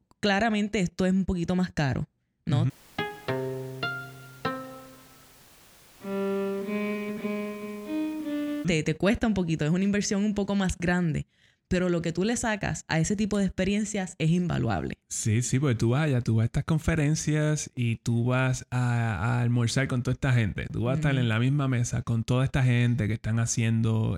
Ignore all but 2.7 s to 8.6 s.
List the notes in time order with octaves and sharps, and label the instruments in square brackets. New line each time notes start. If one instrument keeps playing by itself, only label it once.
[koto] G#4
C3
F5
C4
[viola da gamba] G3
G#3
G#3
D#4
D4